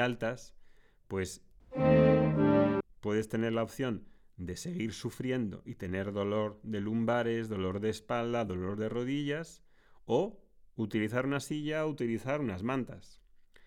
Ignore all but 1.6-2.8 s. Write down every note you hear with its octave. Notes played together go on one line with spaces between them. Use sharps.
D#2 D#3 A3 C4
A2 G3 D4